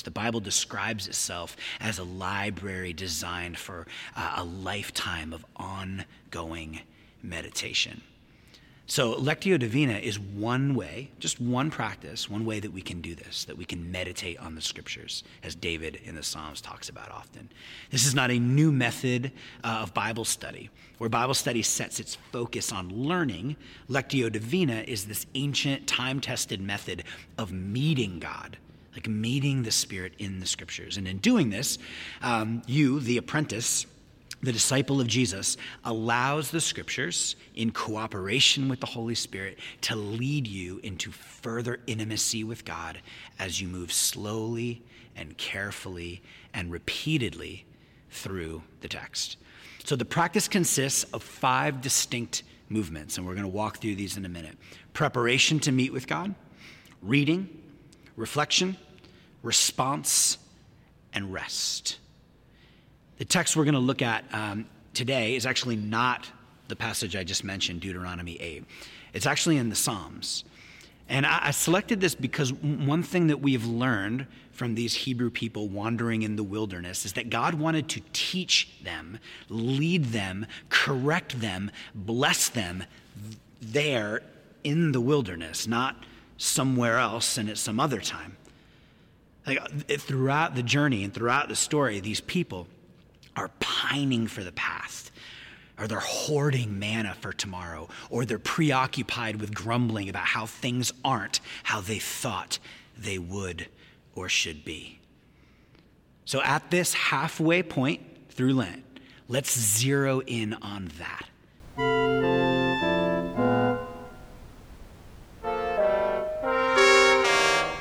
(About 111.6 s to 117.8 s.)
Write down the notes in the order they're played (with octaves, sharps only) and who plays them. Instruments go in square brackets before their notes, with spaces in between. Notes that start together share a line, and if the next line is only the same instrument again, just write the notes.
[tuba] C3 [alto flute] A4 [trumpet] F5 [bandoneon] B5
[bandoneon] F3 [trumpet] A5
[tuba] F2 [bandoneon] E4 [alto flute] D5
[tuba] A#2 [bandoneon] G#3 [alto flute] B3 [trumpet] F5
[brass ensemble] F3 A#3 A4
[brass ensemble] B2 G3 A3 [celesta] D#5
[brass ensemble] C4 A#4
[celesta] G4 [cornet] C#5
[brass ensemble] E2 D#3 C#5 [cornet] A#3